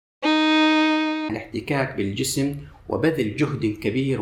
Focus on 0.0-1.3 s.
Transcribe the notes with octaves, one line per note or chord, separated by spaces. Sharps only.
D#4